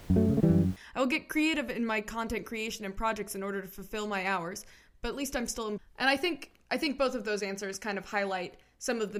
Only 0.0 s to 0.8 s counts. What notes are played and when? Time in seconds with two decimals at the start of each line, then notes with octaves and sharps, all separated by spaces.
0.10 F#2
0.16 F#3 A3
0.29 C#3
0.37 A3
0.43 E3 G3
0.50 F#2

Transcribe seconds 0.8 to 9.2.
I will get creative in my content creation and projects in order to fulfill my hours, but at least I'm still. And I think I think both of those answers kind of highlight some of the